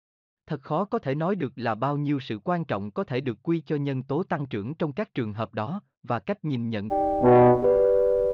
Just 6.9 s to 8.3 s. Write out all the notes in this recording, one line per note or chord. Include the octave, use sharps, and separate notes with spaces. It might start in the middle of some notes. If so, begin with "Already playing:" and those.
Already playing: D#4 G4 D5 G5
B2
G4 B4 D5